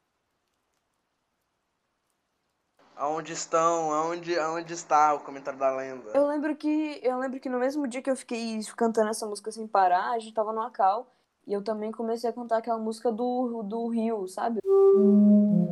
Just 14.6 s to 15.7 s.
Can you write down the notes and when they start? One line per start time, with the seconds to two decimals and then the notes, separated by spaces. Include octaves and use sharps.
14.65 G4
14.95 G#3
15.50 F3